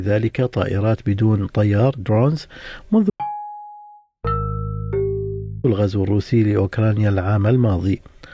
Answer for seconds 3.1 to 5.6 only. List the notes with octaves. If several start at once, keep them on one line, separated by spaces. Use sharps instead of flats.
G#5
G#1 A#4 E6
G4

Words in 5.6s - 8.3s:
الغزو الروسي لأوكرانيا العام الماضي.